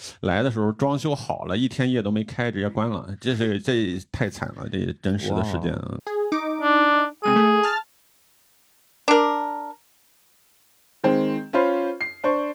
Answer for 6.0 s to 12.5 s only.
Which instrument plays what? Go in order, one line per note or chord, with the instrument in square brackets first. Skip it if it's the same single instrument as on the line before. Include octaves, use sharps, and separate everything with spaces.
[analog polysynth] G#4
D#4 D6
[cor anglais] D4
[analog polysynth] C3 G#3 D#7 [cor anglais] G#4
[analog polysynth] A3
A5 F6 A6
[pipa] D4 A#4
[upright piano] D#3 G#3 C4
C#4 F4 C5 B5
C7
D4 C5 C#6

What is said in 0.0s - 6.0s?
来的时候装修好了，一天夜都没开，直接关了，这是这太惨了，这真实的事件啊。